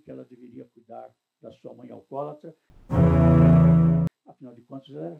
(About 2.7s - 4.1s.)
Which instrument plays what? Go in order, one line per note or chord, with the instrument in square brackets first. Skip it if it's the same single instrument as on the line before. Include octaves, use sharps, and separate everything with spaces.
[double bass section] E2 C#3 E3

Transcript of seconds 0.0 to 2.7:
que ela deveria cuidar da sua mãe alcoólatra,